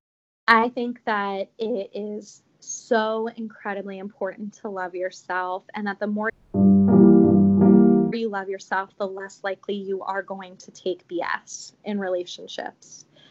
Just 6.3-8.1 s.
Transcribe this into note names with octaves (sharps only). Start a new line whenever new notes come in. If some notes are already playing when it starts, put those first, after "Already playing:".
G2
E3 G3 A#3
G2
E3 G3 A#3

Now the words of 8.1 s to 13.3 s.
you love yourself, the less likely you are going to take BS in relationships